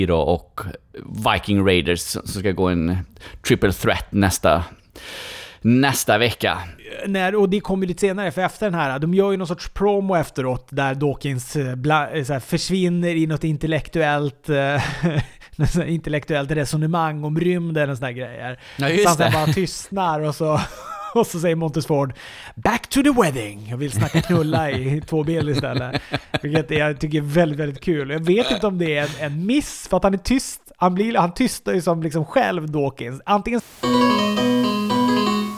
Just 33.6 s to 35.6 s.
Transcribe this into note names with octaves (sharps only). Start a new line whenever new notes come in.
B2 F#4
B4
C#5
G#3
D#5
B2 D#5
G#3
B2 B4
G#4
G#3
F#4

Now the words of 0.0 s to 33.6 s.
då, och Viking Raiders som ska gå en triple threat nästa nästa vecka. Nej, och det kommer lite senare, för efter den här, de gör ju någon sorts promo efteråt där Dawkins eh, bla, eh, här, försvinner i något intellektuellt intellektuellt resonemang om rymden och såna grejer. Ja, just det. bara tystnar och så, och så säger Montes Ford “Back to the wedding” Jag vill snacka knulla i två bild istället. Vilket jag tycker är väldigt, väldigt kul. Jag vet inte om det är en, en miss, för att han är tyst. Han, blir, han tystar ju som liksom själv Dawkins. Antingen